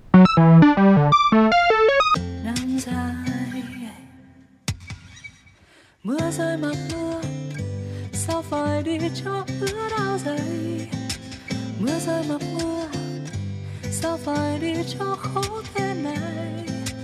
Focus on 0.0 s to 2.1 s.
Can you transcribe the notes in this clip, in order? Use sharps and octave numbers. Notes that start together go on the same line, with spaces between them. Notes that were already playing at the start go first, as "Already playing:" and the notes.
F#3
E6
E3
D4
G3
D3
D6
A3
F5
A4
C#5
D#6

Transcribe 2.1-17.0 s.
nắng dài. Mưa rơi mặc mưa, sao phải đi cho ướt áo dày? Mưa rơi mặc mưa, sao phải đi cho khó thế này?